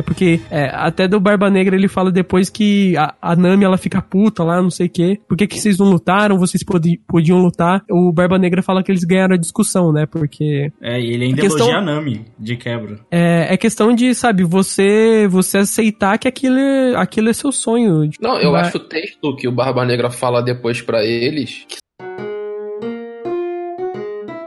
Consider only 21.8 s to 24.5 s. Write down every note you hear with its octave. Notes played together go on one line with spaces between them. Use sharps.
F#3
G#3
A#3
F4
F#4
G#3
E4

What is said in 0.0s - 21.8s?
Porque é, até do Barba Negra ele fala depois que a, a Nami ela fica puta lá, não sei o quê. Por que, que vocês não lutaram? Vocês podi, podiam lutar. O Barba Negra fala que eles ganharam a discussão, né? Porque É, e ele ainda A questão- elogia a Nami, de quebra. é, é questão de, sabe, você você aceitar que aquilo é, aquilo é seu sonho. Não, eu Vai- acho o texto que o Barba Negra fala depois pra eles, que